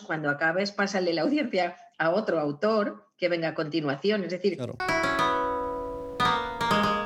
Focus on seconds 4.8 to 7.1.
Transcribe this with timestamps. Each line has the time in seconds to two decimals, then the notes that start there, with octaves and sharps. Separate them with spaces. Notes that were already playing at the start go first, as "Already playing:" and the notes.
Already playing: F#4
4.88 E4
5.03 C#4
5.19 B3
6.20 B3
6.25 A#3
6.61 A#3
6.71 G#3
6.83 G#3